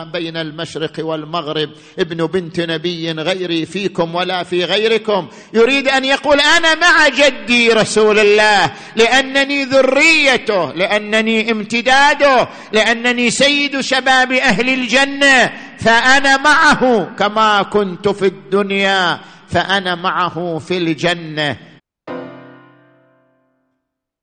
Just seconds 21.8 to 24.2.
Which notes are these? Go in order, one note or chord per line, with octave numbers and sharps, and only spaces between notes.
C3 F3 C4 D4 B4 D#5